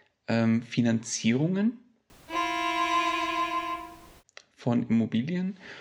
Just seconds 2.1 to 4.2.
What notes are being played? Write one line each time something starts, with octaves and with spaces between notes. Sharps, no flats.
E4 F4